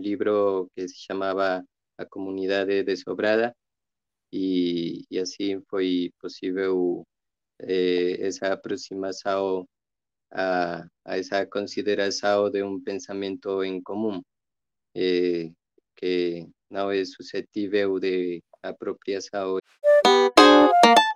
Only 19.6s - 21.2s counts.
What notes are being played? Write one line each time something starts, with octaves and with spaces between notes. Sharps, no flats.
D5
B3 G4
D4 F#4 G#4 C5
F5
A#3
A5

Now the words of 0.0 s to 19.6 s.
livro que se chamava A Comunidade Desobrada, e, e assim foi possível eh, essa aproximação a, a, essa consideração de um pensamento em comum, eh, que não é suscetível de apropriação